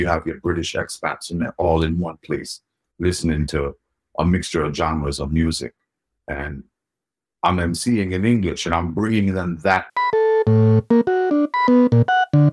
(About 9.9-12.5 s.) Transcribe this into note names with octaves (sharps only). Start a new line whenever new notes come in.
B5
A4
A2
A#3
F#4
D4
B5
B3
A#2
F#5
D3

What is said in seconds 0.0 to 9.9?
you have your British expats, and they're all in one place listening to a mixture of genres of music. And I'm emceeing in English, and I'm bringing them that